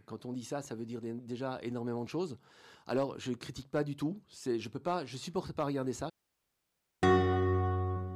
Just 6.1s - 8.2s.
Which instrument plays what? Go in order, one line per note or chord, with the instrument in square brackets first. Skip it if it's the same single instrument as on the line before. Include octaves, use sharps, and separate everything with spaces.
[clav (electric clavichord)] F#2 [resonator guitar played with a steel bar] F#4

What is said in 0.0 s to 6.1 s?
Quand on dit ça, ça veut dire dé- déjà énormément de choses. Alors, je critique pas du tout. C'est, je peux pas, je supporte pas regarder ça.